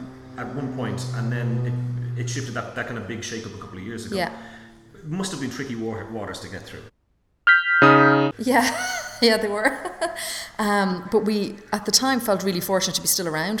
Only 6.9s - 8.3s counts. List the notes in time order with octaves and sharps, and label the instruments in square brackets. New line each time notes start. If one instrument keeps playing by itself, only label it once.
[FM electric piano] F6 G6 B6
[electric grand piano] C#3 D#4 D#6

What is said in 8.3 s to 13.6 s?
Yeah, yeah, they were. um, but we, at the time, felt really fortunate to be still around.